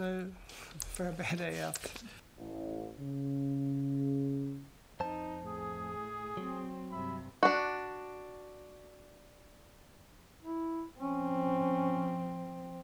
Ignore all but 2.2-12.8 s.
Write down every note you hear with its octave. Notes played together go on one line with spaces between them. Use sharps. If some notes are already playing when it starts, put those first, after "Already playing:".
A1
C#3
F2 D#4 C5 A5
A2 G#4
F#3 C4
G2 C3 E5 B5
D4 F#4
E4
F3 C4 C#4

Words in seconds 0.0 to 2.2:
Nu får jag be dig att